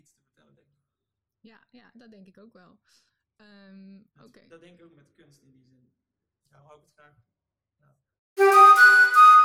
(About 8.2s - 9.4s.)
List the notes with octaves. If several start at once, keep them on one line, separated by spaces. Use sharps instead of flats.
G4
D#6
F#6
D#6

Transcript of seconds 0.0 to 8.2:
iets te vertellen, denk ik. Ja, ja dat denk ik ook wel. Ehm, Dat- denk ik ook met kunst in die zin. Ja, hou ik het graag